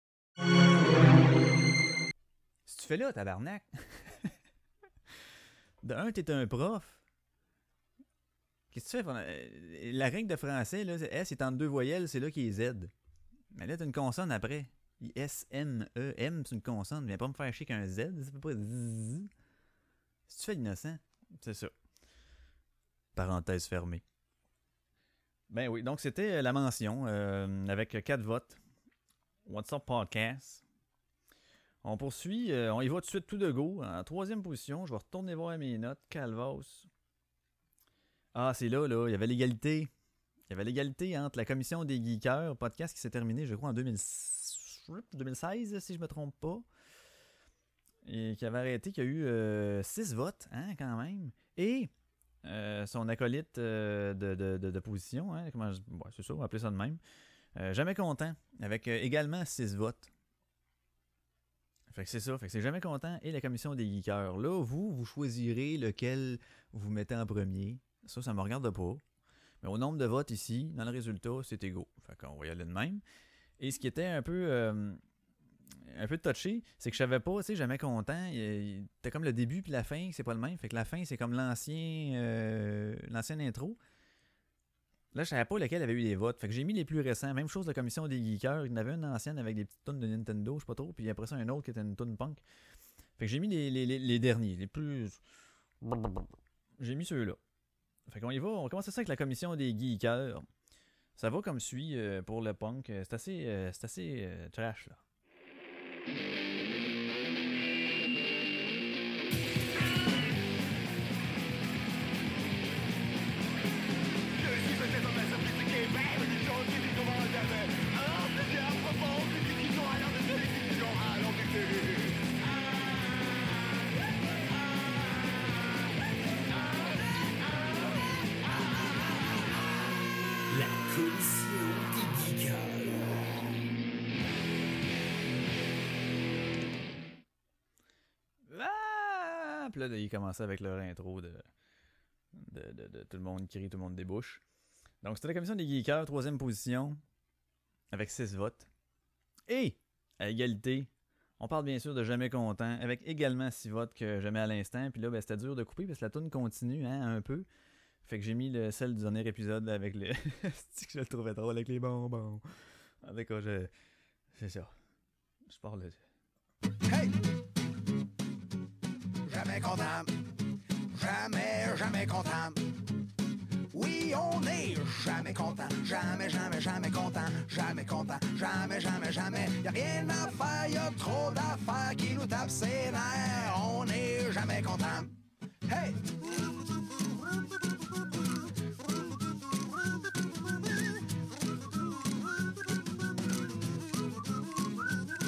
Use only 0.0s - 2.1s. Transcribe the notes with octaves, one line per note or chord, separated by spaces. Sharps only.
C#3 F3 C#6 F#6
C3 D#3 E3
C7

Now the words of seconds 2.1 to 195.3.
Si tu fais là, tabarnak. de un, t'es un prof. Qu'est-ce que tu fais? euh, La règle de français, là, S est entre deux voyelles, c'est là qui est Z. Mais là, t'as une consonne après. S, M, E, M, c'est une consonne. Viens pas me faire chier qu'un Z, ça peut pas Z. Si tu fais l'innocent, c'est ça. Parenthèse fermée. Ben oui, donc c'était euh, la mention euh, avec quatre votes. What's up podcast? On poursuit, euh, on y va tout de suite tout de go. En troisième position, je vais retourner voir mes notes. Calvas. Ah, c'est là, là, il y avait l'égalité. Il y avait l'égalité entre la commission des geekers, podcast qui s'est terminé, je crois, en 2000 2016, si je me trompe pas. Et qui avait arrêté, qui a eu 6 votes, hein, quand même. Et euh, son acolyte euh, de, de, de- position, hein, comment je- c'est ça, on va appeler ça de même. Euh, jamais content, avec euh, également 6 votes. Fait que c'est ça, fait que c'est jamais content et la commission des geekers. Là, vous, vous choisirez lequel vous mettez en premier. Ça, ça me regarde pas. Mais au nombre de votes ici, dans le résultat, c'est égaux. Fait qu'on va y aller de même. Et ce qui était un peu euh, un peu touché, c'est que je savais pas, tu sais, jamais content. T'as comme le début puis la fin, c'est pas le même. Fait que la fin, c'est comme l'ancien euh, l'ancienne intro. Là, je savais pas lequel avait eu des votes. Fait que j'ai mis les plus récents. Même chose la commission des geekers. Il y en avait une ancienne avec des petites tonnes de Nintendo, je sais pas trop. Puis après ça, un autre qui était une tonne punk. Fait que j'ai mis les, les- les- les derniers, les plus. J'ai mis ceux-là. Fait qu'on y va. On commence ça avec la commission des geekers. Ça va comme suit euh, pour le punk. Euh, C'est assez, euh, assez trash, là. Ah! Puis là, ils commençaient avec leur intro de, de, de- tout le monde crie, tout le monde débouche. Donc, c'était la commission des geekers, troisième position, avec 6 votes. Et, à égalité, on parle bien sûr de Jamais Content, avec également 6 votes que Jamais à l'instant. Puis là, ben, c'était dur de couper parce que la tune continue hein, un peu. Fait que j'ai mis le, celle du dernier épisode avec le. C'est que je le trouvais drôle avec les bonbons? En tout je. C'est ça. Je parle de. Hey! Jamais content. Jamais, jamais content. Oui, on est jamais content. Jamais, jamais, jamais content. Jamais content. Jamais, jamais, jamais. Y a rien à faire, y trop d'affaires qui nous tapent ses nerfs. On est jamais content. Hey!